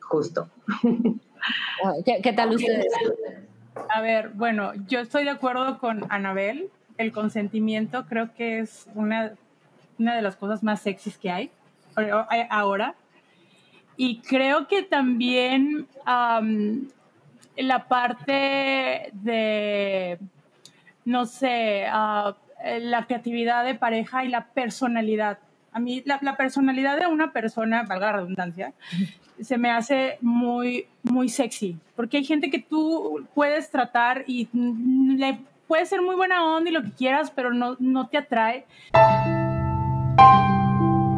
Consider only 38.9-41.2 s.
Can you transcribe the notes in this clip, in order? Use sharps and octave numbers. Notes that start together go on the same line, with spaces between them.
C3 E5 A5
G3
E4
C3
E2
E2
C3
C3
G3 G5 C6
G3
G3
C3
E4
G3